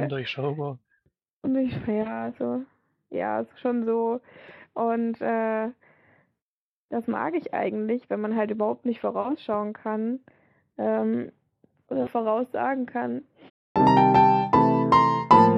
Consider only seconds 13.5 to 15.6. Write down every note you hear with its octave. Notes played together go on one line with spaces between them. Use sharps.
C3 D#3 G3 A5
A#5
G5 A5
G5 A5
C3 E3 A3 A5 B5
A#5 C6
A2 F3 A#3 A5 B5